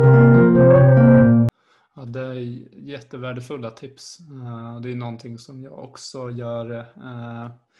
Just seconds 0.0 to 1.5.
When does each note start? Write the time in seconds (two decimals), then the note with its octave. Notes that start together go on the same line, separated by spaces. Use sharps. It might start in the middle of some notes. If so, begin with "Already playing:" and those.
Already playing: C3 A#4
0.14 A#3
0.34 F3
0.55 C3 C5
0.71 C#5
0.76 C3
0.86 C5
0.97 A#3
1.02 C5
1.17 A#2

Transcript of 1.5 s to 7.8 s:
Ja, det är jättevärdefulla tips. Eh, det är någonting som jag också gör. Eh,